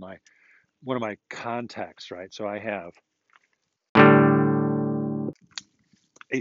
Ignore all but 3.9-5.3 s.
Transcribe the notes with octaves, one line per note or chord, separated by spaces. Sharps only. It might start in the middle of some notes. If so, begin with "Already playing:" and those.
A2 D3 G3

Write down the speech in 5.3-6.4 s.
a